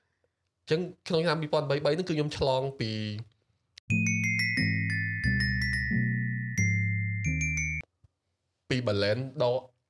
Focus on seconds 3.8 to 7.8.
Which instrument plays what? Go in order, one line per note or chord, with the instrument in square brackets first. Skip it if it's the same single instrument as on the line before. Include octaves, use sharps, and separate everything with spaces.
[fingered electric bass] A2 F3 A3 [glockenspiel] D#7
[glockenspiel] C#7
C7
B6
[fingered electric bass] G#2 E3 G#3 C4 [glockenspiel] A#6
[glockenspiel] A6
[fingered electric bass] C#2 B2 G3 [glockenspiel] A6
[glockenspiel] A#6
B6
A#6
[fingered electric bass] B2 F#3 A3
[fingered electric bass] G#2 F3 G#3 [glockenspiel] C7
[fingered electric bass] D#2 D#3 G3 C4 [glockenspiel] D7
[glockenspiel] D7
C#7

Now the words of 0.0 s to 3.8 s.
អញ្ចឹងក្នុងឆ្នាំ2023ហ្នឹងគឺខ្ញុំឆ្លងពី